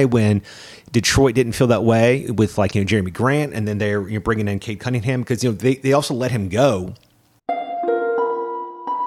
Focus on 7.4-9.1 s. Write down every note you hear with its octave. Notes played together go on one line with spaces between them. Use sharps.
F5
F4 A#4
B5
B5